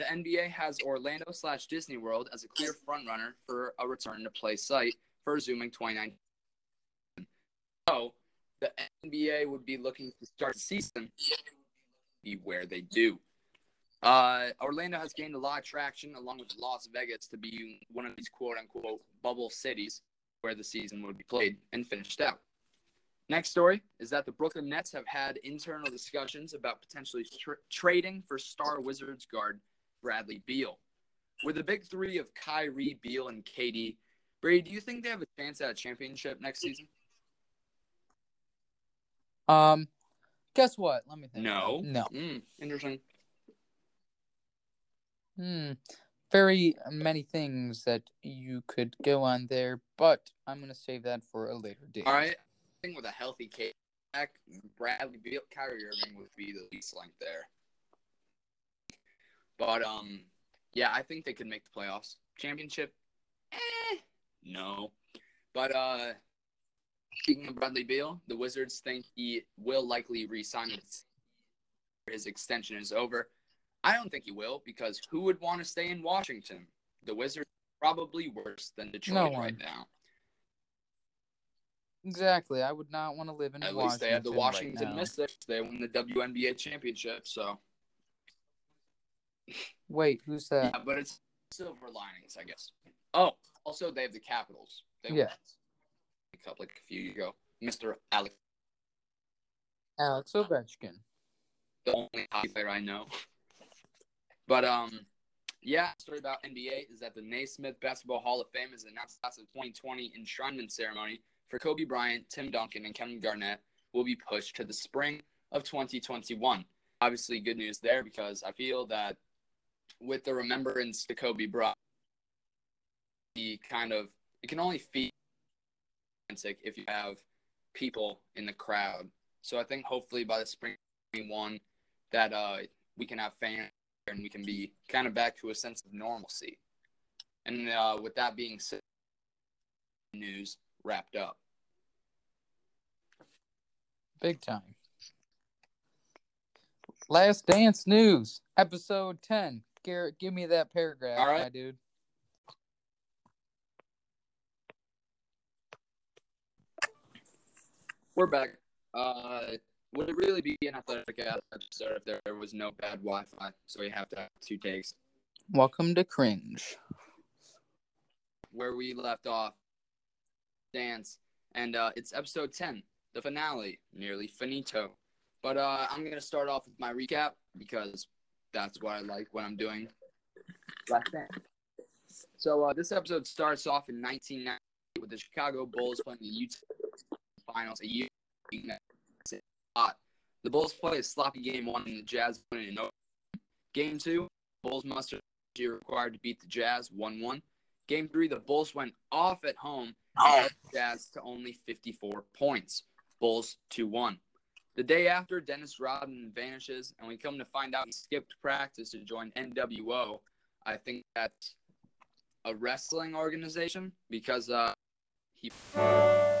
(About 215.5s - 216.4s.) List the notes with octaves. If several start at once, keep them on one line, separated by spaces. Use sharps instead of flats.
G#2 F#3 A3 D4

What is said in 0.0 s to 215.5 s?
NBA has Orlando slash Disney World as a clear frontrunner for a return to play site for resuming 2019. So the NBA would be looking to start the season be where they do. Uh, Orlando has gained a lot of traction along with Las Vegas to be one of these quote unquote bubble cities where the season would be played and finished out. Next story is that the Brooklyn Nets have had internal discussions about potentially tra- trading for star Wizards guard Bradley Beal. With the big three of Kyrie, Beal, and KD, Brady, do you think they have a chance at a championship next season? Um, guess what? Let me think. No. No. Mm, interesting. Hmm. Very many things that you could go on there, but I'm gonna save that for a later date. All right. With a healthy back, Bradley Beal, Kyrie Irving would be the least length there. But um, yeah, I think they could make the playoffs. Championship, eh, no. But uh, speaking of Bradley Beal, the Wizards think he will likely resign his extension is over. I don't think he will because who would want to stay in Washington? The Wizards probably worse than Detroit no right now. Exactly. I would not want to live in At Washington least they have the Washington right Mystics. They won the WNBA championship, so Wait, who's that? Yeah, but it's silver linings, I guess. Oh, also they have the Capitals. They yeah. A couple like a few years ago. Mr. Alex Alex Ovechkin. The only hockey player I know. But um, yeah, story about NBA is that the Naismith Basketball Hall of Fame is announced class of 2020 enshrinement ceremony for Kobe Bryant, Tim Duncan, and Kevin Garnett will be pushed to the spring of 2021. Obviously, good news there because I feel that with the remembrance to Kobe Bryant, the kind of it can only feel if you have people in the crowd. So I think hopefully by the spring one that uh, we can have fans and we can be kind of back to a sense of normalcy. And uh, with that being said, news wrapped up. Big time. Last Dance News, episode 10. Garrett, give me that paragraph, All right. my dude. We're back. Uh, would it really be an athletic episode if there was no bad Wi-Fi? So we have to have two takes. Welcome to Cringe. Where we left off, dance, and uh, it's episode ten, the finale, nearly finito. But uh, I'm gonna start off with my recap because that's what I like when I'm doing. Last Dance. So uh, this episode starts off in 1990 with the Chicago Bulls playing the Utah Finals. A year. The Bulls play a sloppy game one, and the Jazz win in overtime. Game two, Bulls muster required to beat the Jazz 1-1. Game three, the Bulls went off at home held Jazz to only 54 points. Bulls 2-1. The day after, Dennis Rodman vanishes, and we come to find out he skipped practice to join NWO. I think that's a wrestling organization because uh, he